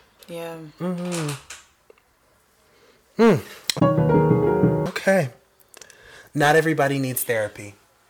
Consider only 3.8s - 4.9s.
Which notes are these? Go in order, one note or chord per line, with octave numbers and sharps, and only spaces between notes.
D#3 C#5
D#2 B4
A#4
D#3 G#4
D#3 G#4
G#4
F#3 A#4
D#3 G#4